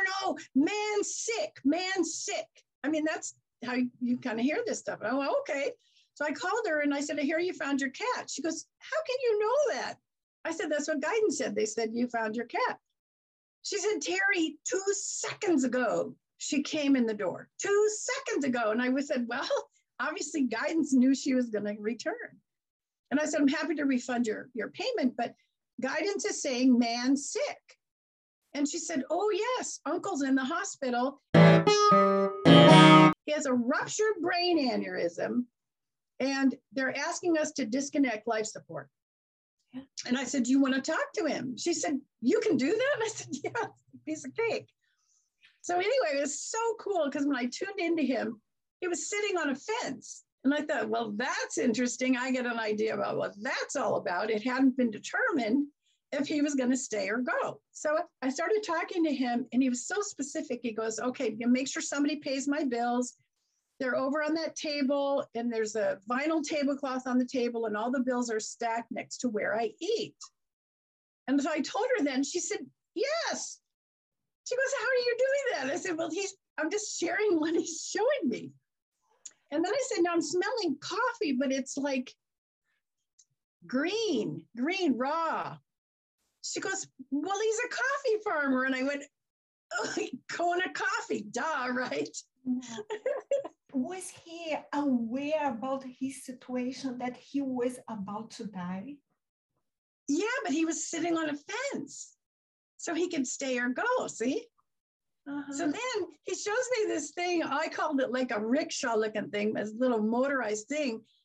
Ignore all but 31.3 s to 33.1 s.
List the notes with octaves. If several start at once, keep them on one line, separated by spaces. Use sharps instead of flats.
A2 E3 G3
G#4
G3
A#2 C#3 E3
D#3 F#3 D#4